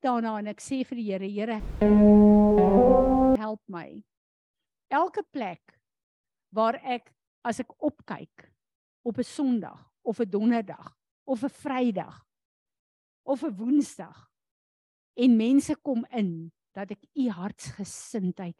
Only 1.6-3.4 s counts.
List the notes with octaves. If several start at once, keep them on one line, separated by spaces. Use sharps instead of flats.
G#3
F#3
G3
B3
C4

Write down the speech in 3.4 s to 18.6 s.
help my. Elke plek waar ek as ek opkyk op 'n Sondag of 'n Donderdag of 'n Vrydag of 'n Woensdag en mense kom in dat ek u hartsgesindheid